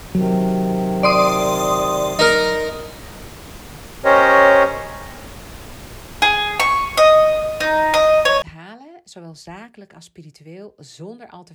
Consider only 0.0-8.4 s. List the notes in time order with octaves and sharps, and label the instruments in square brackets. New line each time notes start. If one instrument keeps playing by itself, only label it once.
[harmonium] C3 D#3 [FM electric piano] F#3
[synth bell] D5 C6 D#6
[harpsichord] D#4 A#4
[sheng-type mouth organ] C#4 G4 A#4 C5 C#5 D#5
[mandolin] G#4
C#6
D#5
D#4
D#5
C#5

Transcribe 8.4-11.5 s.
halen, zowel zakelijk als spiritueel, zonder al te